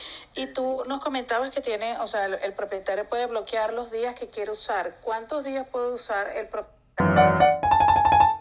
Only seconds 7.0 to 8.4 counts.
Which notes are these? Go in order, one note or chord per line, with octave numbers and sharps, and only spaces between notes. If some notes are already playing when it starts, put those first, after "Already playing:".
Already playing: G#1 F#2 E3
D5 F#5
D5 F#5
G#5
A5
G#5
A5
G#5
A5
G#5
A5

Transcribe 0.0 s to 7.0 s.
Y tú nos comentabas que tiene, o sea, el, propietario puede bloquear los días que quiere usar. ¿Cuántos días puede usar el propietario